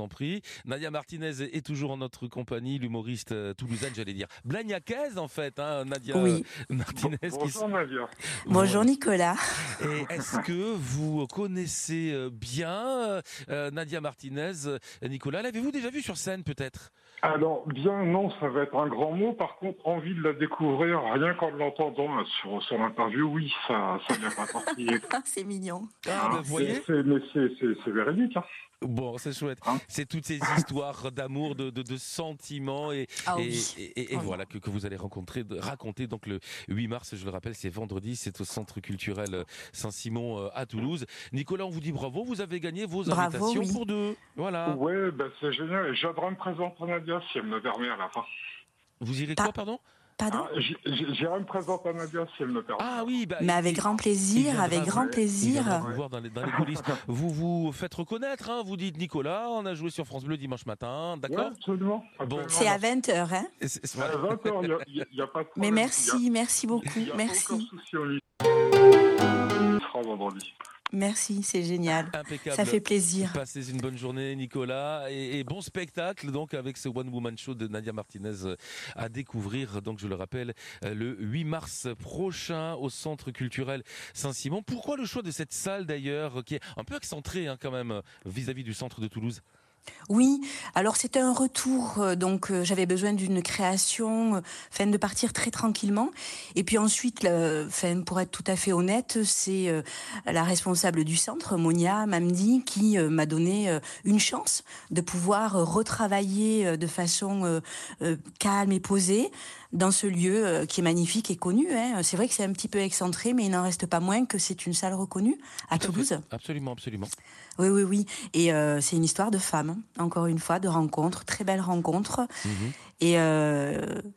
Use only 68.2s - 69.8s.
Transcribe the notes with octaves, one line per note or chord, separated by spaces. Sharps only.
C3 A#4
C3 G4
E4 G4
G#2 B3
G#3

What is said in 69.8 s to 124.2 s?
sera vendredi. Merci, c'est génial. Impeccable. Ça fait plaisir. Passez une bonne journée, Nicolas, et, et bon spectacle donc avec ce One Woman Show de Nadia Martinez euh, à découvrir. Donc je le rappelle, euh, le 8 mars prochain au Centre culturel Saint-Simon. Pourquoi le choix de cette salle d'ailleurs, qui est un peu excentrée hein, quand même euh, vis-à-vis du centre de Toulouse? Oui, alors c'était un retour, euh, donc euh, j'avais besoin d'une création, euh, fin de partir très tranquillement. Et puis ensuite, fin, pour être tout à fait honnête, c'est euh, la responsable du centre, Monia Mamdi, qui m'a donné une chance de pouvoir retravailler de façon calme et posée dans ce lieu qui est magnifique et connu. Hein. C'est vrai que c'est un petit peu excentré, mais il n'en reste pas moins que c'est une salle reconnue à. Toulouse. Absolument, absolument. Oui, oui, oui. Et c'est une histoire de femme, encore une fois, de rencontre, très belle rencontre. Mhm. Et euh,